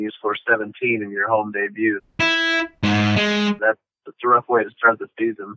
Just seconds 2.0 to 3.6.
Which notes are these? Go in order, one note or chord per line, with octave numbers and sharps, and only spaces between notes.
E4
G#2
G#3